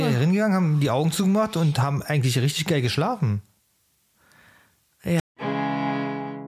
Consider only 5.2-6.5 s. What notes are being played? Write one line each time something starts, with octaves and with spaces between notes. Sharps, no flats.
C#3 E3 G#3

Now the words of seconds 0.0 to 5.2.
hingegangen, haben die Augen zugemacht und haben eigentlich richtig geil geschlafen. Ja.